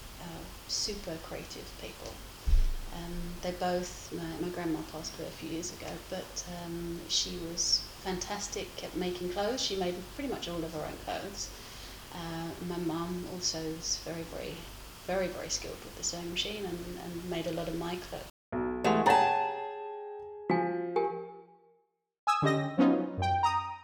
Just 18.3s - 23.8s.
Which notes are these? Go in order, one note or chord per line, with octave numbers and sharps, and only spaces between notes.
B1
E3 G#3 A3 G4 F#5 C6
G4 G#4 C#5 F#5 G5 A5 A#5 A6
F3 F#4 G#5
G4 A#4 G#5
G#5 D#6 E6
D3 C#4 G4 D#5 A#6
F3 F#3 B3 C#4 D#4 F4
F#2 G5
A#5 D#6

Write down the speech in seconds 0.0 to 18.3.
are super creative people. Um, they both, my, my grandma passed away a few years ago, but um, she was fantastic at making clothes. She made pretty much all of her own clothes. Uh, my mum also is very, very, very, very skilled with the sewing machine and, and made a lot of my clo-